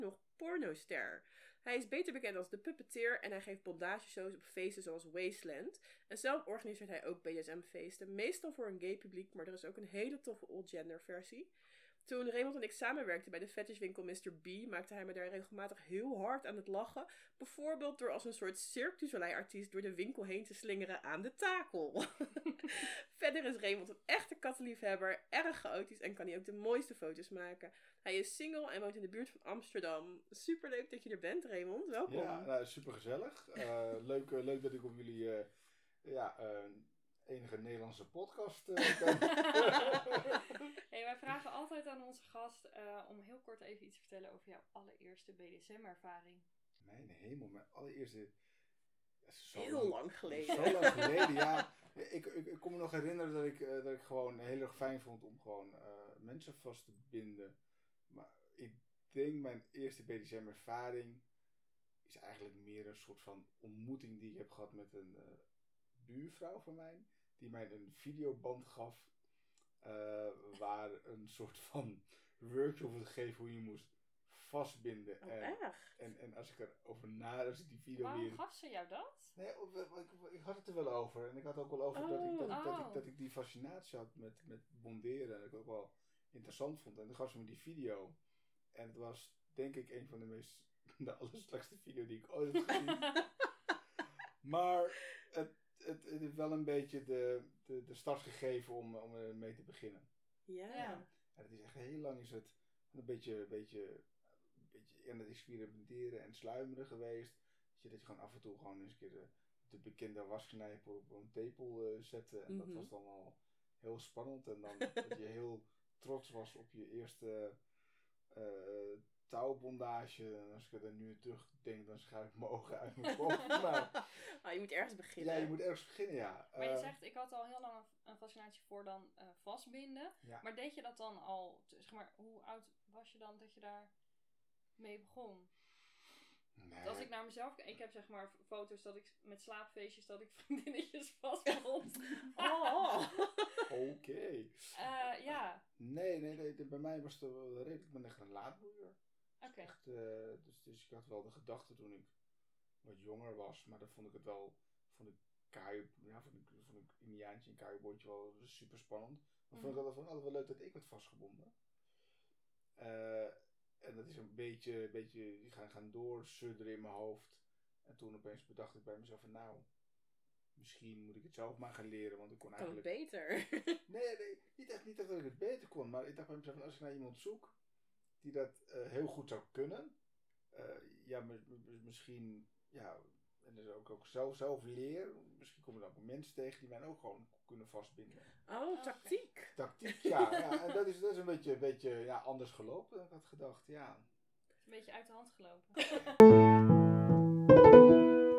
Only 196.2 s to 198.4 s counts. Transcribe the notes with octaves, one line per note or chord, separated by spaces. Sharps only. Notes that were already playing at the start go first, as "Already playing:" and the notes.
Already playing: A3 A4
A2
E3
E3
D#3 C5
B4
A4
B3 B4
E4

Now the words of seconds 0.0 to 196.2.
nog pornoster. Hij is beter bekend als de puppeteer en hij geeft bondageshows op feesten zoals Wasteland. En zelf organiseert hij ook BDSM-feesten, meestal voor een gay publiek, maar er is ook een hele toffe all-gender versie. Toen Raymond en ik samenwerkten bij de fetishwinkel Mr. B, maakte hij me daar regelmatig heel hard aan het lachen. Bijvoorbeeld door als een soort Cirque du Soleil-artiest door de winkel heen te slingeren aan de takel. Verder is Raymond een echte kattenliefhebber, erg chaotisch en kan hij ook de mooiste foto's maken. Hij is single en woont in de buurt van Amsterdam. Superleuk dat je er bent, Raymond. Welkom. Ja, nou, super gezellig. leuk, eh, leuk dat ik op jullie eh, ja, eh, enige Nederlandse podcast eh. Hey, wij vragen altijd aan onze gast eh, om heel kort even iets te vertellen over jouw allereerste BDSM-ervaring. Mijn hemel, mijn allereerste... Zo Heel lang geleden. Zo lang geleden, ja. Ik, ik, ik kon me nog herinneren dat ik, eh, dat ik gewoon heel erg fijn vond om gewoon eh, mensen vast te binden. Maar ik denk mijn eerste BDSM-ervaring is eigenlijk meer een soort van ontmoeting die ik heb gehad met een eh, buurvrouw van mij. Die mij een videoband gaf. eh, waar een soort van workshop werd gegeven hoe je moest vastbinden. Oh, en, echt? en, en als ik erover na, als ik die video Waarom weer... gaf ze jou dat? Nee, ik, ik had het er wel over. En ik had ook wel over dat, ik, dat, ik, dat, Oh. ik, dat ik die fascinatie had met, met bonderen. En dat ik ook wel interessant vond. En dan gaf ze me die video. En het was denk ik een van de meest... De allerslechtste video die ik ooit heb gezien. maar het, het, het heeft wel een beetje de, de, de start gegeven om, om er mee te beginnen. Ja. Ja. En het is echt heel lang is het een beetje, een beetje, een beetje in het experimenteren en sluimeren geweest. Dat je, dat je gewoon af en toe gewoon eens een keer de, de bekende wasknijper op een tepel eh, zette. En dat Mhm. was dan al heel spannend. En dan dat je heel trots was op je eerste eh, touwbondage. En als ik er nu aan terugdenk, dan schuif ik mijn ogen uit mijn kop. maar Ah, je moet ergens beginnen. ja, je moet ergens beginnen, ja. Maar je Eh, zegt, ik had al heel lang een- fascinatie voor dan eh, vastbinden. Ja. Maar deed je dat dan al, zeg maar, hoe oud was je dan dat je daar mee begon? nee. Als ik naar mezelf kijk, ik heb zeg maar foto's dat ik met slaapfeestjes dat ik vriendinnetjes vastbond. Oh. Oké. Eh, ja, Nee, nee, nee. Bij mij was het wel redelijk, ik ben echt een laadboeier. Echt, eh, dus, dus ik had wel de gedachte toen ik wat jonger was, maar dan vond ik het wel, vond ik Kaju, ja, vond ik, vond ik Indiaantje en Kajubootje wel super spannend. Maar vond ik Mhm. altijd van, altijd wel leuk dat ik werd vastgebonden. Eh, en dat is een beetje, een beetje gaan, gaan doorsudderen in mijn hoofd. En toen opeens bedacht ik bij mezelf van, nou, misschien moet ik het zelf maar gaan leren, want ik kon Kan eigenlijk... beter? Nee, nee niet, echt, niet echt dat ik het beter kon, maar ik dacht bij mezelf, als ik naar iemand zoek die dat eh, heel goed zou kunnen, eh, ja, mi- mi- misschien, ja, en dus ook, ook zelf, zelf leer, misschien kom je dan ook mensen tegen die mij ook gewoon kunnen vastbinden. Oh, tactiek. Tactiek, ja, ja en dat is, dat is een beetje, een beetje ja, anders gelopen dan ik had gedacht, ja. Het is een beetje uit de hand gelopen.